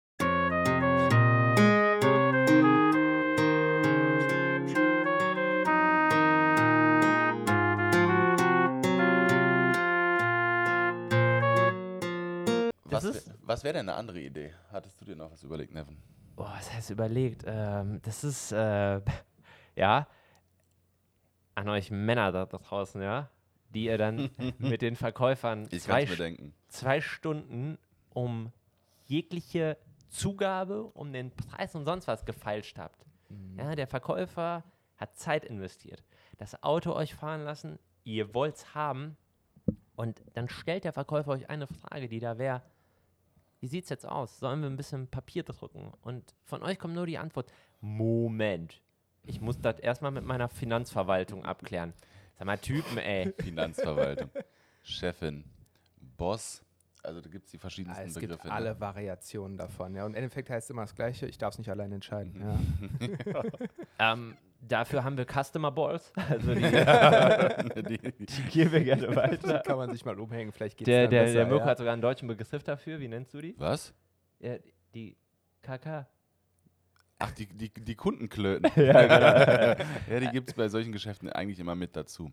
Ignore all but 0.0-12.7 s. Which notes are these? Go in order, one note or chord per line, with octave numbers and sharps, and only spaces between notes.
F2 C#5
D#5
C3
C#5
A#2 D#5
G#3
C3 C#5
C5
D#3
G#4
D#2 C5
D#3
C#3
F3
D#3 C5
C#5
F#3
C5
F2 D#4
D#3
A#2
G#3
G#2 F4
F4
F3
F#4
C3 F#4
F#3
F4
C3
F3
A#2
F3
A#2 C5
C#5
F#3
F3
A#3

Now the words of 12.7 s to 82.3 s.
Das Was, ist- wär- was wäre denn eine andere Idee? Hattest du dir noch was überlegt, Nevin? Oh, was heißt überlegt? Ähm, das ist, äh, ja, an euch Männer da draußen, ja, die ihr dann mit den Verkäufern Ich zwei, zwei Stunden um jegliche Zugabe, um den Preis und sonst was gefeilscht habt. Ja, der Verkäufer hat Zeit investiert, das Auto euch fahren lassen, ihr wollt's haben und dann stellt der Verkäufer euch eine Frage, die da wäre, wie sieht's jetzt aus? Sollen wir ein bisschen Papier drucken? Und von euch kommt nur die Antwort, Moment, ich muss das erstmal mit meiner Finanzverwaltung abklären. Sag mal, Typen, ey. Finanzverwaltung, Chefin, Boss. Also da gibt es die verschiedensten Ah, es Begriffe. gibt ne? alle Variationen davon. Ja. Und im Endeffekt heißt es immer das Gleiche, ich darf es nicht allein entscheiden. Mhm. Ja. Ähm, dafür haben wir Customer Balls, also die, Die- die geben wir gerne weiter. Kann man sich mal umhängen, vielleicht geht es Der, der, besser. der Mirko ja. hat sogar einen deutschen Begriff dafür. Wie nennst du die? Was? Ja, die KK. Ach, die, die, die Kundenklöten. Ja, genau. ja, die gibt es bei solchen Geschäften eigentlich immer mit dazu.